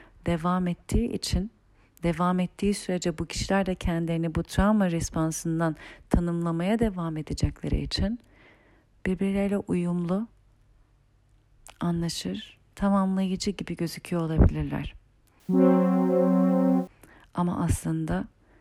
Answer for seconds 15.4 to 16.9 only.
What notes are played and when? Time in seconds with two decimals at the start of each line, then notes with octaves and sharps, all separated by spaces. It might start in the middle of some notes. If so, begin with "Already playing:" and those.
15.49 F#3 C4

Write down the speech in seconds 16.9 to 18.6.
Ama aslında